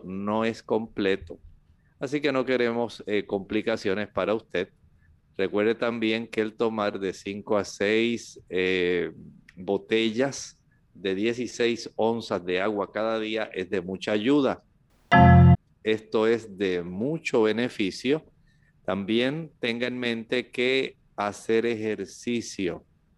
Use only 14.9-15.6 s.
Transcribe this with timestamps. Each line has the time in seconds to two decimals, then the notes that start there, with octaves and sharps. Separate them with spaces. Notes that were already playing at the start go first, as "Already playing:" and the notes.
15.12 F2 C3 F3 G#3 C4 F5